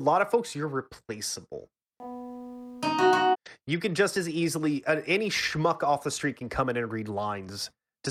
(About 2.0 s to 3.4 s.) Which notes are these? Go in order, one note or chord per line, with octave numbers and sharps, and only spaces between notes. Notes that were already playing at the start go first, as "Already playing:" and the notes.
Already playing: B3
D#4
F#4
F#4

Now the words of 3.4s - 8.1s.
you can just as easily uh, any schmuck off the street can come in and read lines to